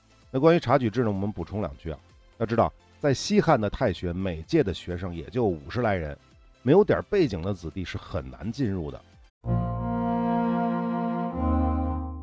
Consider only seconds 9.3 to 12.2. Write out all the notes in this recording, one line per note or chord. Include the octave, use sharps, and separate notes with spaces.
A#1 F3
F3 A#3
D#2 C4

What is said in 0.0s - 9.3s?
那关于察举制呢，我们补充两句啊，要知道，在西汉的太学，每届的学生也就五十来人。没有点背景的子弟是很难进入的，